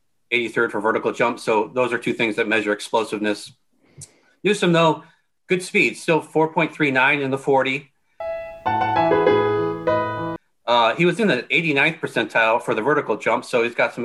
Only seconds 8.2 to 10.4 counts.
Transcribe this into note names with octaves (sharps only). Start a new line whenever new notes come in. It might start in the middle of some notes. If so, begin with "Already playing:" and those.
Already playing: E5 G#5
A2 F#5 A5
F#5 A5
E3 E5 G#5
G#4 B4
A2 G#4 B4
E3
A2 B4 D#5
E3